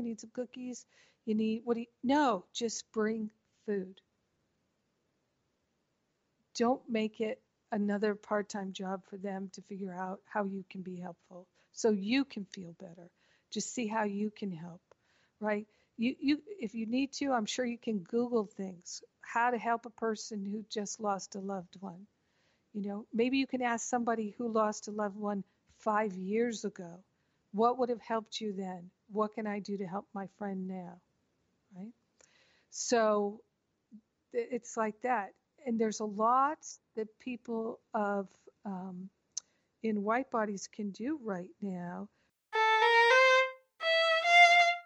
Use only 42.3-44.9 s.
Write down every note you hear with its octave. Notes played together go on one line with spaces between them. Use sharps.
A4
A#4
C5
E5
F5